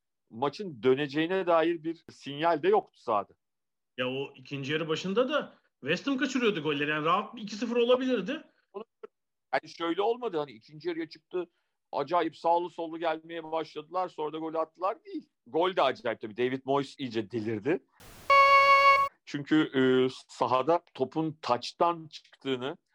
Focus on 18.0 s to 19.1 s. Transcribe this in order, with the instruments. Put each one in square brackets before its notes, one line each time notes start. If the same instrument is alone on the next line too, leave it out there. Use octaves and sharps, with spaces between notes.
[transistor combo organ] C#5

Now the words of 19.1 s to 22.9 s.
Çünkü e, sahada topun taçtan çıktığını,